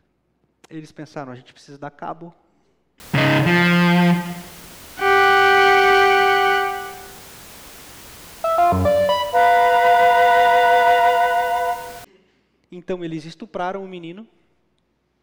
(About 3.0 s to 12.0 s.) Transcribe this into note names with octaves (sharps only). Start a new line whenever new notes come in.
C#3 D#4
F3
G4 F#5
E5
F4
F#2
D5
B5
B4 F5 A#5 B5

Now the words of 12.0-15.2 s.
Então eles estupraram o menino,